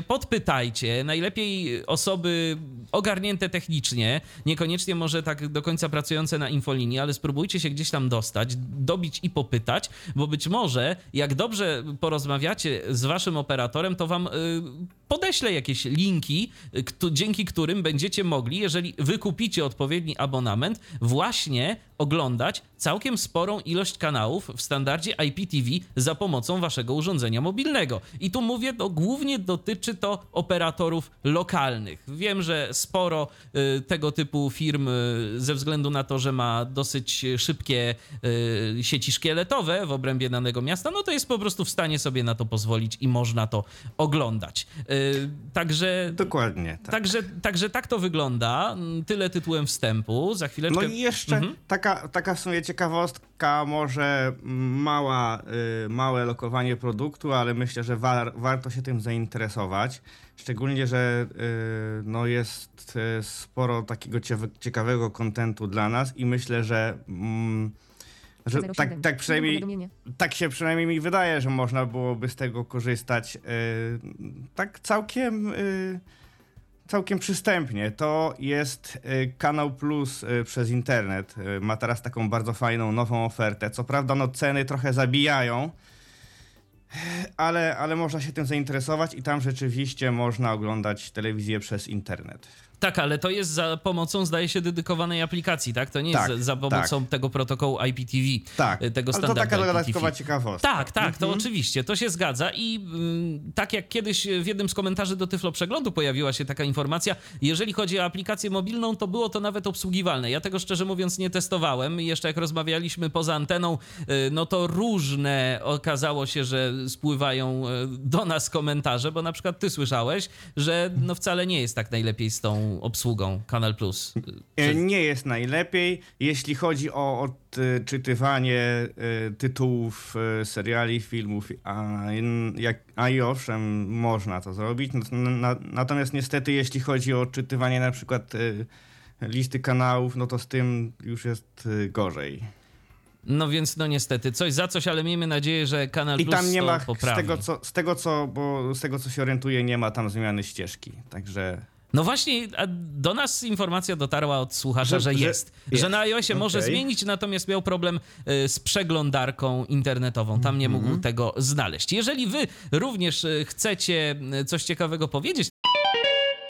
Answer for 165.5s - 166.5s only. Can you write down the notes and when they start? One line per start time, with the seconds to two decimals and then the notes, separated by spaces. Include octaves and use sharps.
165.65 B5
165.75 D5
165.85 G5
165.94 A#4
166.04 C#5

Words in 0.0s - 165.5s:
podpytajcie, najlepiej osoby ogarnięte technicznie, niekoniecznie może tak do końca pracujące na infolinii, ale spróbujcie się gdzieś tam dostać, dobić i popytać, bo być może jak dobrze porozmawiacie z waszym operatorem, to wam y, podeślę jakieś linki, y, dzięki którym będziecie mogli, jeżeli wykupicie odpowiedni abonament, właśnie oglądać całkiem sporą ilość kanałów w standardzie IPTV za pomocą waszego urządzenia mobilnego. I tu mówię, to głównie dotyczy to operatorów lokalnych. Wiem, że sporo y, tego typu firm y, ze względu na to, że ma dosyć szybkie y, sieci szkieletowe w obrębie danego miasta, no to jest po prostu w stanie sobie na to pozwolić i można to oglądać. Y, Także Dokładnie. Tak. Także, także tak to wygląda. Tyle tytułem wstępu. Za chwileczkę. No i jeszcze Mhm. taka, taka w sumie ciekawostka, może mała, y, małe lokowanie produktu, ale myślę, że war, warto się tym zainteresować. Szczególnie, że y, no jest sporo takiego cie- ciekawego kontentu dla nas i myślę, że mm, że tak, tak przynajmniej tak się przynajmniej mi wydaje, że można byłoby z tego korzystać yy, tak całkiem yy, całkiem przystępnie. To jest yy, Kanał Plus przez internet. Ma teraz taką bardzo fajną nową ofertę. Co prawda no ceny trochę zabijają, ale, ale można się tym zainteresować i tam rzeczywiście można oglądać telewizję przez internet. Tak, ale to jest za pomocą, zdaje się, dedykowanej aplikacji, tak? To nie tak, jest za pomocą tak. tego protokołu IPTV, tak. Tego standardu ale to taka dodatkowa ciekawostka. Tak, tak, to mhm. oczywiście, to się zgadza i y, tak jak kiedyś w jednym z komentarzy do Tyflo Przeglądu pojawiła się taka informacja, jeżeli chodzi o aplikację mobilną, to było to nawet obsługiwalne. Ja tego szczerze mówiąc nie testowałem. Jeszcze jak rozmawialiśmy poza anteną, y, no to różne okazało się, że spływają y, do nas komentarze, bo na przykład ty słyszałeś, że no wcale nie jest tak najlepiej z tą obsługą Kanal Plus? E, nie jest najlepiej. Jeśli chodzi o odczytywanie e, tytułów e, seriali, filmów, a, jak, a i owszem, można to zrobić. Natomiast niestety, jeśli chodzi o odczytywanie na przykład listy kanałów, no to z tym już jest gorzej. No więc no niestety, coś za coś, ale miejmy nadzieję, że Kanal I Plus tam nie ma, poprawi. Z tego, co, z tego co, bo z tego co się orientuję, nie ma tam zmiany ścieżki, także... No właśnie, do nas informacja dotarła od słuchacza, że, że jest. Że, że na iOSie okay. może zmienić, natomiast miał problem y, z przeglądarką internetową. Tam nie mógł mm -hmm. tego znaleźć. Jeżeli wy również y, chcecie y, coś ciekawego powiedzieć